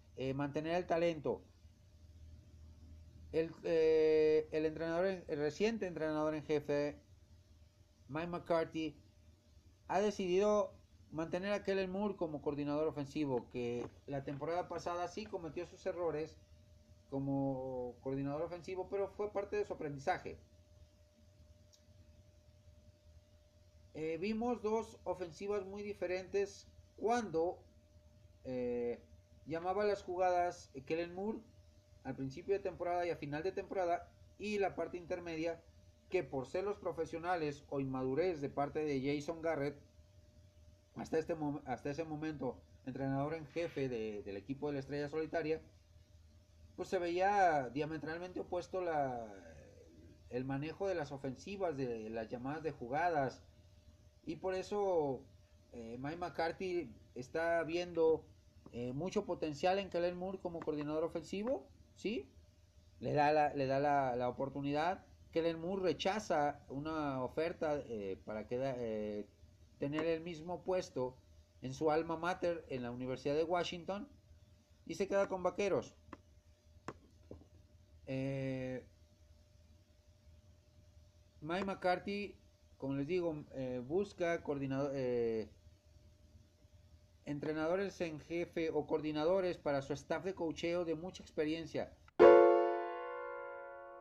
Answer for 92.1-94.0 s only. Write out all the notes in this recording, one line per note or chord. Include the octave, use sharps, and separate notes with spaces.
F4 A4 B4 C#5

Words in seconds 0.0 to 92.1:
mantener el talento. Eh, el, entrenador, el reciente entrenador en jefe, Mike McCarthy, ha decidido mantener a Kellen Moore como coordinador ofensivo, que la temporada pasada sí cometió sus errores como coordinador ofensivo, pero fue parte de su aprendizaje. Eh, vimos dos ofensivas muy diferentes cuando eh, llamaba las jugadas Kellen Moore al principio de temporada y a final de temporada y la parte intermedia que por celos profesionales o inmadurez de parte de Jason Garrett hasta, este hasta ese momento entrenador en jefe del equipo de la Estrella Solitaria pues se veía diametralmente opuesto la, el manejo de las ofensivas, de las llamadas de jugadas y por eso eh, Mike McCarthy está viendo eh, mucho potencial en Kellen Moore como coordinador ofensivo ¿sí? Le da la, le da la, oportunidad. Kellen Moore rechaza una oferta eh, para que, eh, tener el mismo puesto en su alma mater en la Universidad de Washington y se queda con Vaqueros. Mike McCarthy, como les digo, busca coordinador, entrenadores en jefe o coordinadores para su staff de cocheo de mucha experiencia.